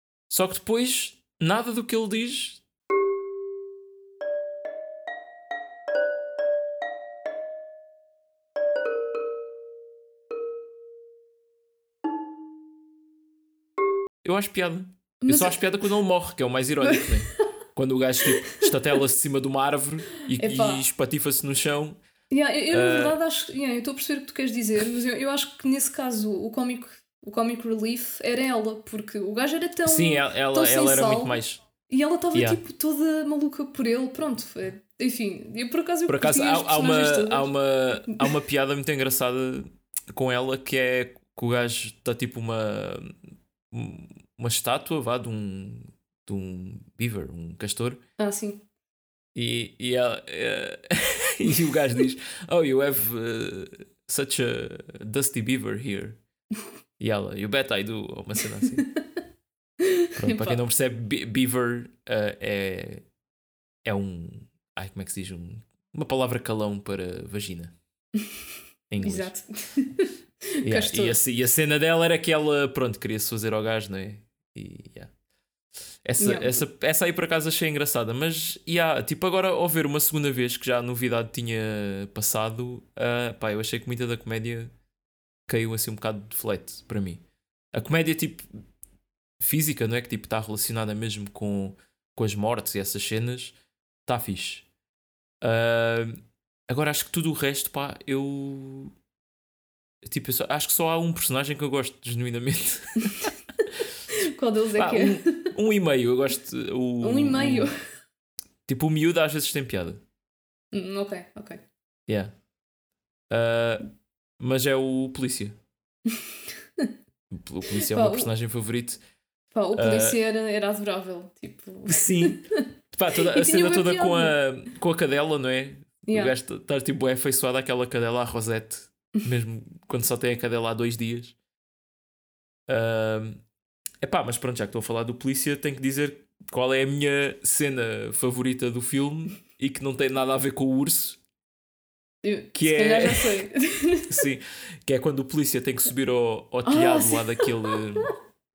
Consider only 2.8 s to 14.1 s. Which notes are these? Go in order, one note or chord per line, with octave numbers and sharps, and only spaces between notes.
G4
D5
D#5
F5
F5
D5
C5
D5
F5
D#5
D5
C5
A#4
A#4
A#4
D#4
G4